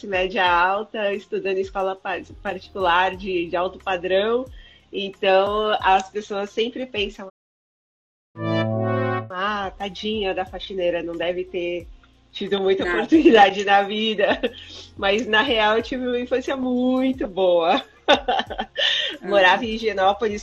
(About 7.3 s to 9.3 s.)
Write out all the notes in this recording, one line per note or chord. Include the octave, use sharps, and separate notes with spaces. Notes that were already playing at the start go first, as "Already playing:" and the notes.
A2 E3 E4 D5
C4 F#4